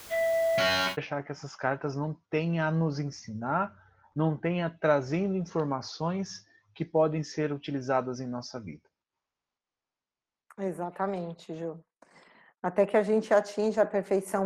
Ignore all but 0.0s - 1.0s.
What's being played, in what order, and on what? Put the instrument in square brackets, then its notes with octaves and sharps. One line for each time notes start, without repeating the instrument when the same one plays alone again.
[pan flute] E5
[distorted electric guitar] C#4 F#4